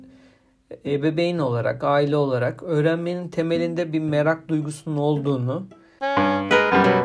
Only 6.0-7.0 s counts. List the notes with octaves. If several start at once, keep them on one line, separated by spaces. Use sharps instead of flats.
C#4
G2
G#3 A#4 B4
F#2 G3 B3
B2 F#3